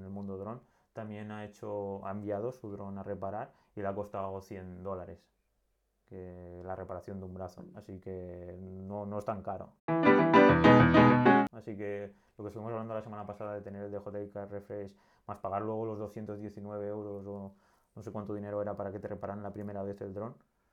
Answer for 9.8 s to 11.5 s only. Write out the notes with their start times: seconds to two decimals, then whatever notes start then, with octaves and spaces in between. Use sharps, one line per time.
9.88 E3
10.03 G3 B3 D4
10.18 E3
10.34 G3 B3 D4
10.49 E2
10.64 B2 G#3 B3 D#4
10.80 E2
10.94 B2 G#3 B3 D#4
11.10 B2
11.25 G#3 C#4 F#4